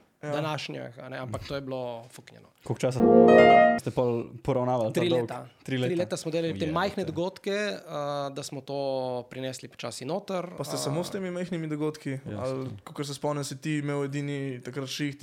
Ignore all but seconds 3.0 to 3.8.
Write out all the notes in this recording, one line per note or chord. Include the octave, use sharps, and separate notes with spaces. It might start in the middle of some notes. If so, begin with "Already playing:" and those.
Already playing: G#2 F3 A#3
D#5
F5
D#5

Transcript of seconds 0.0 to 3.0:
Ja. Današnjih, ampak to je bilo fuknjeno. Koliko časa